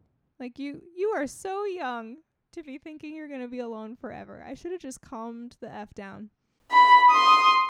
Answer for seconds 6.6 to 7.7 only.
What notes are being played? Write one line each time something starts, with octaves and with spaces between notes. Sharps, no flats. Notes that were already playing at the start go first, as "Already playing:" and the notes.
B5
C6 D#6